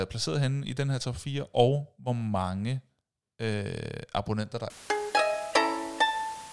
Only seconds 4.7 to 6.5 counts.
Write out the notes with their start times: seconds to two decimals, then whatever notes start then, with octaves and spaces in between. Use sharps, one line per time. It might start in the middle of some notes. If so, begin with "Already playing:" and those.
4.90 G#4
5.15 D#5 E5 G#5
5.55 C#4 E4 A4 A#5
6.00 A5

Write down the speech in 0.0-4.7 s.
er placeret henne i den her top 4, og hvor mange øh, abonnenter der